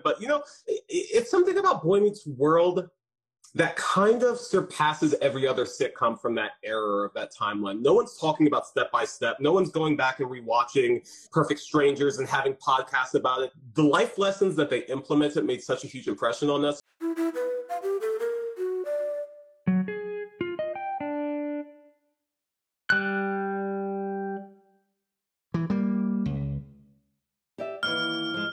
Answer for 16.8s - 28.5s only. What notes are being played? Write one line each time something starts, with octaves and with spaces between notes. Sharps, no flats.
E4
E4
B4
F5
G4
A4
A#4
F#4
D5
F#3
G#4
F4
D#5
G5
D4
G3 F#6
E3
G3 A#3
C#2
G4 D5 E5
D#2 E3 F6
F3 G#3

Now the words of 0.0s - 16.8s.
But you know, it, it's something about Boy Meets World that kind of surpasses every other sitcom from that era of that timeline. No one's talking about step by step. No one's going back and rewatching Perfect Strangers and having podcasts about it. The life lessons that they implemented made such a huge impression on us.